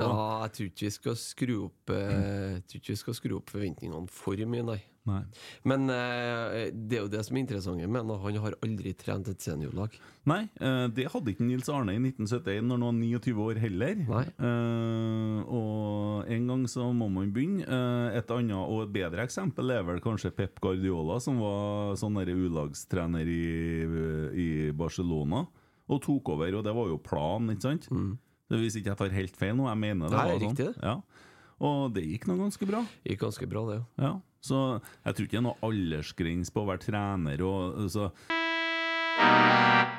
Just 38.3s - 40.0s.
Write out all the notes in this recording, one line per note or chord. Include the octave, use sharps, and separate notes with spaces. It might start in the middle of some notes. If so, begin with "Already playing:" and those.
Already playing: E4
B2 G3 A#3 D#4
G4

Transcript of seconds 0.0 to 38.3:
òg. Ja, jeg tror ikke vi skal skru opp mm. Vi skal skru opp forventningene for mye, nei. Nei. Men eh, det er jo det som er interessant med han. Har aldri trent et seniorlag. Nei, eh, det hadde ikke Nils Arne i 1971 når han var 29 år heller. Eh, og en gang så må man begynne. Eh, et annet og et bedre eksempel er vel kanskje Pep Guardiola, som var sånn U-lagstrener i, i Barcelona. Og tok over, og det var jo planen, ikke sant? Mm. Hvis ikke jeg tar helt feil nå, jeg mener det. Nei, var sånn. riktig. Ja. Og det gikk nå ganske bra. Gikk ganske bra, det. Ja, så jeg tror ikke det er noe aldersgrense på å være trener. Og, altså,